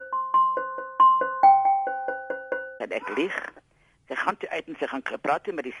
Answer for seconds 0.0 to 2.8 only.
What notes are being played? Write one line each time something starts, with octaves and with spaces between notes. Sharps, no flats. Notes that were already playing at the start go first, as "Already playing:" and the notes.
Already playing: C5
C6
C6
C5
C5
C6
C5
G5
G5
C5
C5
C5
C5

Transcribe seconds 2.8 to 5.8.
en ek lieg. Sy gaan toe uit en sy gaan praat met die